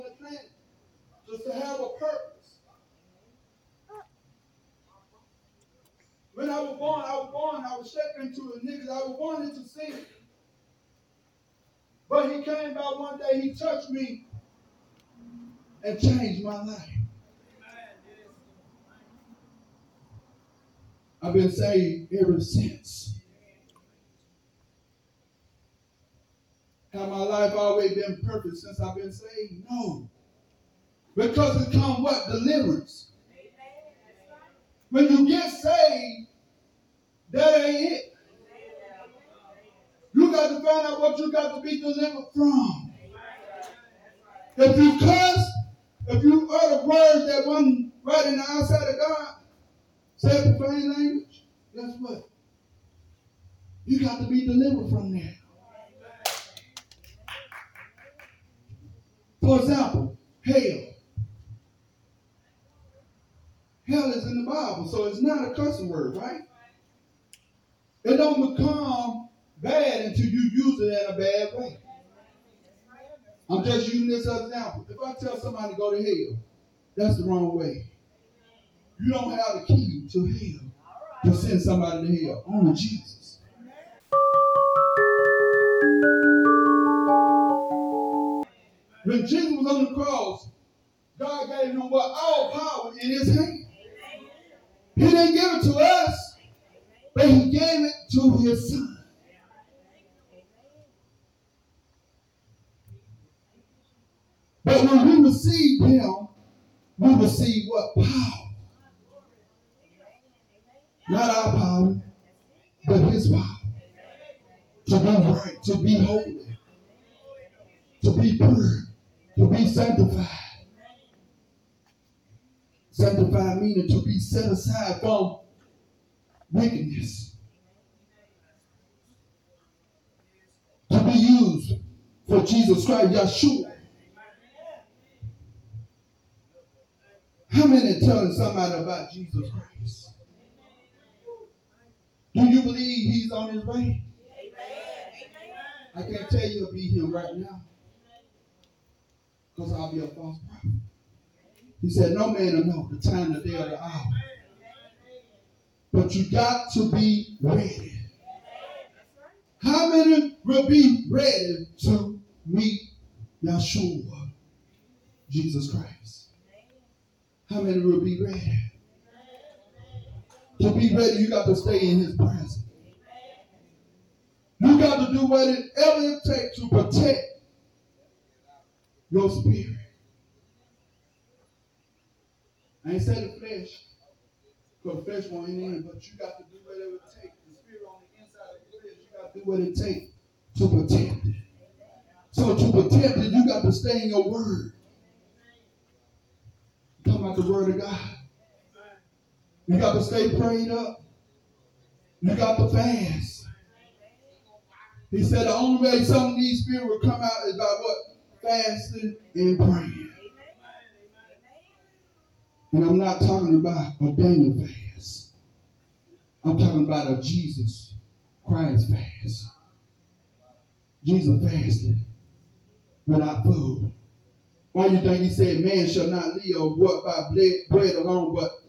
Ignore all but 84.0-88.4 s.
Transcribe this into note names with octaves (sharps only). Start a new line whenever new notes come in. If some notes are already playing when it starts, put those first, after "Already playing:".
C#5 D6
C#5 D6
C#5 C#6
C#5 E6
G#4 A6
C#5
A6
G#4
A6
G#4
D4 G#6
D5 F#6
D4 F#6
A4 D6
D4 C#6
D4 A5
D5 G#5
D4 G#5
C#5 A5
D4 F#5
A4 G#5
D4 A5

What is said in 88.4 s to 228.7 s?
When Jesus was on the cross, God gave him what all power in his hand. He didn't give it to us, but he gave it to his son. But when we receive him, we receive what? Power. Not our power, but his power. To be right, to be holy, to be pure, to be sanctified. Sanctified meaning to be set aside from wickedness. To be used for Jesus Christ, Yeshua. How many telling somebody about Jesus Christ? Do you believe he's on his way? I can't tell you it'll be him right now. Because I'll be a false prophet. He said, No man will know the time, the day, or the hour. But you got to be ready. How many will be ready to meet Yeshua, Jesus Christ? How many will be ready? To be ready, you got to stay in his presence. You got to do whatever it takes to protect your spirit. I ain't say the flesh, because flesh won't in, but you got to do whatever it takes. The spirit on the inside of the flesh, you got to do what it takes to protect it. So to protect it, you got to stay in your word. Talking about the word of God. You got to stay prayed up. You got to fast. He said the only way some of these spirits will come out is by what? Fasting and praying. And I'm not talking about a Daniel fast. I'm talking about a Jesus Christ fast. Jesus fasted without food. Why do you think he said, Man shall not live what by bread alone, but